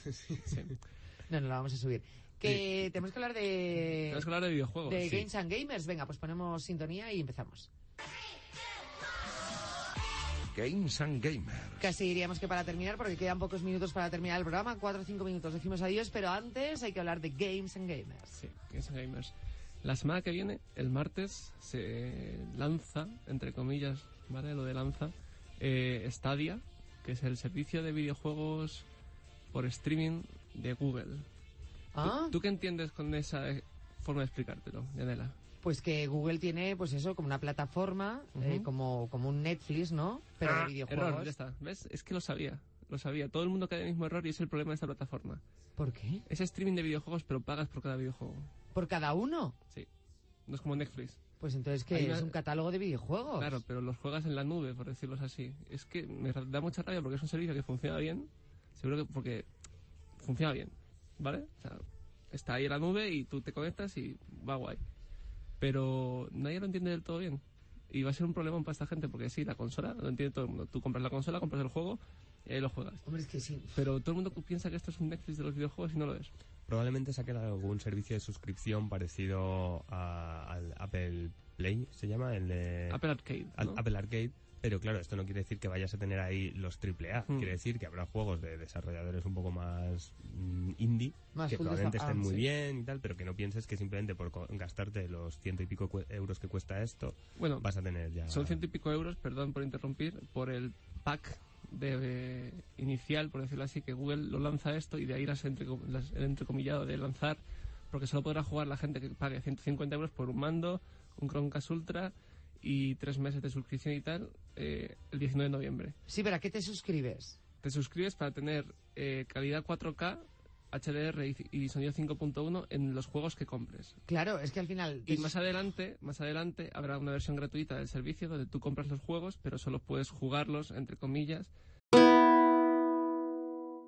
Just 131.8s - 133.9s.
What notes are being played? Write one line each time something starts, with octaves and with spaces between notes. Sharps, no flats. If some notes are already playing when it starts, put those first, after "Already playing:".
B3 E4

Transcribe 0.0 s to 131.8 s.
Sí. No, no la vamos a subir. Que tenemos que hablar de... Tenemos que hablar de videojuegos. de sí. Games and Gamers. Venga, pues ponemos sintonía y empezamos. Games and Gamers. Casi diríamos que para terminar, porque quedan pocos minutos para terminar el programa, cuatro o cinco minutos decimos adiós, pero antes hay que hablar de Games and Gamers. Sí, Games and Gamers. La semana que viene, el martes, se lanza, entre comillas, ¿vale? Lo de lanza, eh, Stadia, que es el servicio de videojuegos por streaming de Google. Ah, ¿Tú, tú qué entiendes con esa eh, forma de explicártelo, Yanela? pues que Google tiene, pues eso, como una plataforma, eh, como, como un Netflix, ¿no? Pero de Ah, videojuegos. Error, ya está. ¿Ves? Es que lo sabía. Lo sabía. Todo el mundo cae en el mismo error y es el problema de esta plataforma. ¿Por qué? Es streaming de videojuegos, pero pagas por cada videojuego. ¿Por cada uno? Sí. No es como Netflix. Pues entonces que es una- un catálogo de videojuegos. Claro, pero los juegas en la nube, por decirlo así. Es que me da mucha rabia porque es un servicio que funciona bien. Seguro que porque funciona bien. ¿Vale? O sea, está ahí en la nube y tú te conectas y va guay. Pero nadie lo entiende del todo bien. Y va a ser un problema para esta gente porque sí, la consola lo entiende todo el mundo. Tú compras la consola, compras el juego ahí lo juegas. Hombre, es que sí. Pero todo el mundo piensa que esto es un Netflix de los videojuegos y no lo es. Probablemente saquen algún servicio de suscripción parecido a- al Apple Play, se llama, el de... Apple Arcade. al ¿no? Apple Arcade. Pero claro, esto no quiere decir que vayas a tener ahí los AAA. Hmm. Quiere decir que habrá juegos de desarrolladores un poco más mm, indie, Más que probablemente ah, estén muy sí. bien y tal, pero que no pienses que simplemente por gastarte los ciento y pico euros que cuesta esto, Bueno, vas a tener ya... Son ciento y pico euros, perdón por interrumpir, por el pack de, inicial, por decirlo así, que Google lo lanza esto y de ahí las el entrecomillado de lanzar, porque solo podrá jugar la gente que pague 150 euros por un mando, un Chromecast Ultra y tres meses de suscripción y tal, eh, el 19 de noviembre. Sí, pero ¿a qué te suscribes? Te suscribes para tener eh, calidad 4K, HDR y, sonido 5.1 en los juegos que compres. Claro, es que al final... Y más adelante, más adelante habrá una versión gratuita del servicio donde tú compras los juegos, pero solo puedes jugarlos, entre comillas,